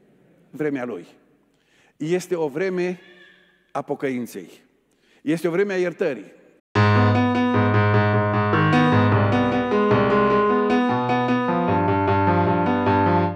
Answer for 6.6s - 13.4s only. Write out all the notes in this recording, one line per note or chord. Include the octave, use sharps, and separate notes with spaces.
G#2
B3
B3
B3
G#2
G#2
G#2
G#2
G#2
D#3
B3
G#2
C2
B3
B3
G#3
C2
G#3
G#3
B3
B3
B2
B3
B3
F3
G2
G2
G2
F3
G2
B3
G2
F3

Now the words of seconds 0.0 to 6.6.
vremea lui. Este o vreme a pocăinței. Este o vreme a iertării.